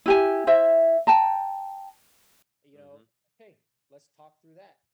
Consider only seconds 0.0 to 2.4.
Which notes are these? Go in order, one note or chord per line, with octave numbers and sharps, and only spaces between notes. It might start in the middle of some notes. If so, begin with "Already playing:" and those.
E4 G4 G#5
E4 C5 E5
G5 A5 A#5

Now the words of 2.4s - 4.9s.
You know, okay, let's talk through that.